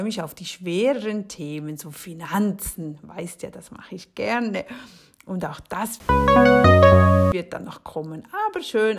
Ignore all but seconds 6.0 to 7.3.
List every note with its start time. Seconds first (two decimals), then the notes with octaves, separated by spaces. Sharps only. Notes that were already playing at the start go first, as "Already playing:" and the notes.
6.09 C#2 B4
6.28 C#5
6.36 B3
6.45 F#5
6.64 F#2 D#5
6.83 C#5
6.92 F#2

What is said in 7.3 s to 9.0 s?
wird dann noch kommen. Aber schön